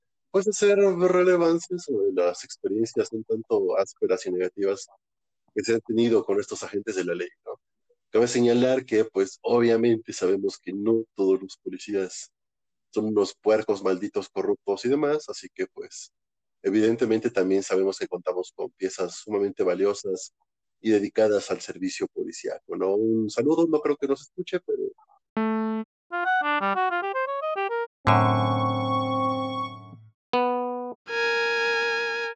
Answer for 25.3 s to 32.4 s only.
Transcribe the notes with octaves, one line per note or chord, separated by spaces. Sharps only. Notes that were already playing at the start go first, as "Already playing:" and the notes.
A3
F4
F#5
D4
G3
F#4
F4
G4
C5
C#5
D#5
G4
A#4
F#2 A2 D3 C4 C#6
B3
A#4 G#5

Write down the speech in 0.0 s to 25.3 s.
pues hacer relevancia sobre las experiencias un tanto ásperas y negativas que se han tenido con estos agentes de la ley, ¿no? Cabe señalar que pues obviamente sabemos que no todos los policías son unos puercos malditos corruptos y demás, así que pues Evidentemente también sabemos que contamos con piezas sumamente valiosas y dedicadas al servicio policiaco, ¿no? Un saludo, no creo que nos escuche, pero